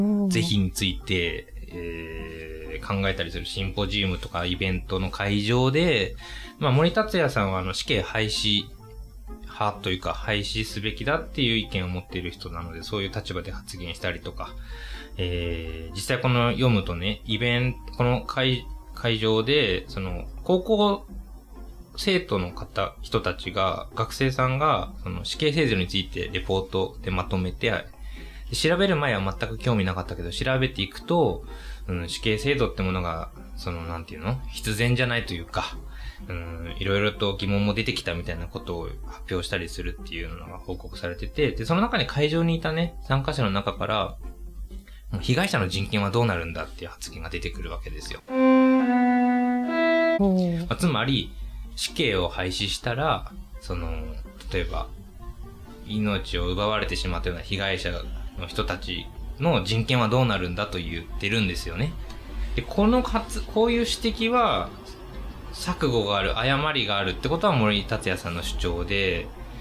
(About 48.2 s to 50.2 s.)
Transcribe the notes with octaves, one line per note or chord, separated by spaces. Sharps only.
C4
B3
E4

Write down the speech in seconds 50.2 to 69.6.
まあつまり、死刑を廃止したら、その、例えば、命を奪われてしまったような被害者の人たちの人権はどうなるんだと言ってるんですよね。で、この発、こういう指摘は、錯誤がある、誤りがあるってことは森達也さんの主張で、